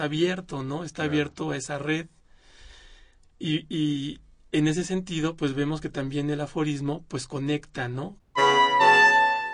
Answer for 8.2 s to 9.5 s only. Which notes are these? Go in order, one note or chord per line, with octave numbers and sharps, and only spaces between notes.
C#3 E3 B3 B5
C#3 F#3 B3 A5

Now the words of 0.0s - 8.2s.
abierto, ¿no? Está Claro. abierto a esa red. Y, y en ese sentido, pues vemos que también el aforismo, pues conecta, ¿no?